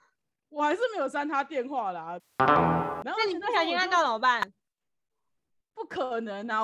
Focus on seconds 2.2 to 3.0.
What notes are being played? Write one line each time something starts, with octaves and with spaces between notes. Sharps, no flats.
C3
D3
E2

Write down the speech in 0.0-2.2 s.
我还是没有删他电话啦。